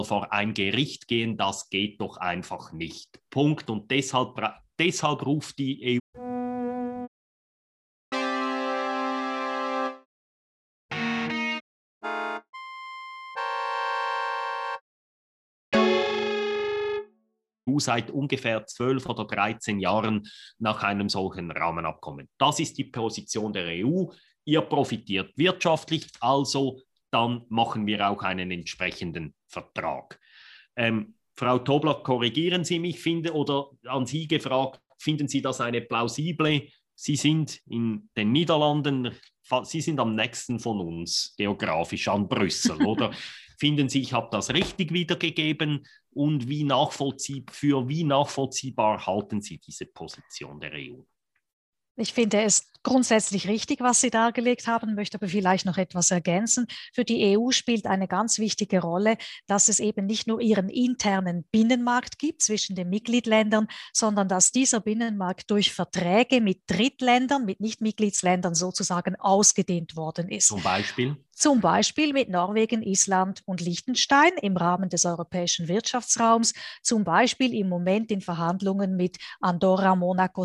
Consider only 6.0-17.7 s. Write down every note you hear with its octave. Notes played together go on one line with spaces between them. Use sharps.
B3
C4 G4 C5 D5 E5 G#5
D#3 A#3 F#4
D#4
A3 D#4 F4 G#4 F5
C6
A#4 C5 C#5 G5 A5
A3 F#4 G#4 A4 C#5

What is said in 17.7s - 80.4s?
EU seit ungefähr 12 oder 13 Jahren nach einem solchen Rahmenabkommen. Das ist die Position der EU. Ihr profitiert wirtschaftlich, also dann machen wir auch einen entsprechenden Vertrag. Ähm, Frau Tobler, korrigieren Sie mich, finde, oder an Sie gefragt, finden Sie das eine plausible? Sie sind in den Niederlanden, Sie sind am nächsten von uns geografisch an Brüssel, oder? Finden Sie, ich habe das richtig wiedergegeben und wie nachvollziehbar, für wie nachvollziehbar halten Sie diese Position der EU? Ich finde es grundsätzlich richtig, was Sie dargelegt haben, möchte aber vielleicht noch etwas ergänzen. Für die EU spielt eine ganz wichtige Rolle, dass es eben nicht nur ihren internen Binnenmarkt gibt zwischen den Mitgliedländern, sondern dass dieser Binnenmarkt durch Verträge mit Drittländern, mit Nichtmitgliedsländern sozusagen ausgedehnt worden ist. Zum Beispiel? Zum Beispiel mit Norwegen, Island und Liechtenstein im Rahmen des europäischen Wirtschaftsraums, zum Beispiel im Moment in Verhandlungen mit Andorra, Monaco,